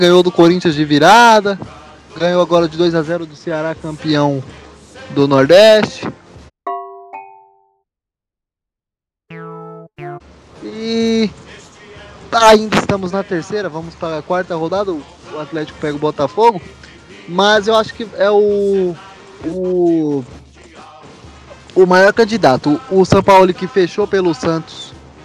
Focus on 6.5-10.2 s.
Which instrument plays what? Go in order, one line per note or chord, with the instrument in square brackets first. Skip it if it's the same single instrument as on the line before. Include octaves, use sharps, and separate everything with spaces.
[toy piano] G4 F5 B5
G5 A5
[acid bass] E3 [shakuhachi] A4
[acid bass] D3 [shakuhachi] F4